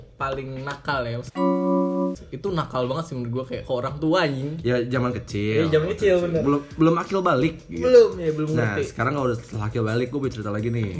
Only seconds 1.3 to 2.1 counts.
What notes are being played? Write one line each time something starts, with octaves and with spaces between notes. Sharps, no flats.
F#3 C#4 F4 C#5 B5 D6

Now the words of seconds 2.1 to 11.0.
Itu nakal banget sih menurut gua kayak ke orang tua anjing. Ya zaman kecil. Iya, zaman kecil, bener. Belum belum akil balik gitu. belum ya belum Nah ngerti. sekarang kalau udah setelah akil balik gue bercerita lagi nih.